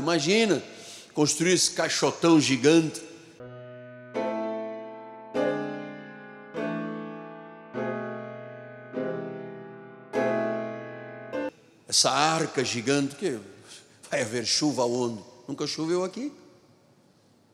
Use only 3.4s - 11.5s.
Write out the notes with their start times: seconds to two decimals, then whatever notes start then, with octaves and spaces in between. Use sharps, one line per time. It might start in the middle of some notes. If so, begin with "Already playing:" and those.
Already playing: B2 B3
4.14 A3 C4 E4 A4 E5
5.34 D3 G#3 C4 G#4 D5
6.54 E3 A3 D4
7.74 B2 A3 C4 G#4
8.93 C3 E3 G#3 C4
10.13 B2 A3 C4 E4 G#4
11.33 D4 C5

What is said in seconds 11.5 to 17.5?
essa arca gigante, que vai haver chuva onde? Nunca choveu aqui.